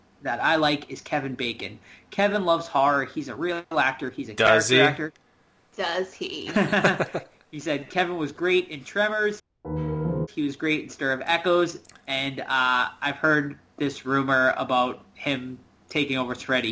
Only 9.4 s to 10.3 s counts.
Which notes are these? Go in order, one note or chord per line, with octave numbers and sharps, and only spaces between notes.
D#2 B4
A#4
B4
C#3 F3